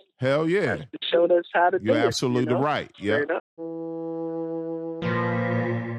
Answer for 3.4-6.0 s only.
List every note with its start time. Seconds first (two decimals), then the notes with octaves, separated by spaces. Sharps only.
3.58 E3
5.02 A#2 F3 B4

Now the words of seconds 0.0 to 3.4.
hell yeah It showed us how to do you're it. absolutely you know? right yeah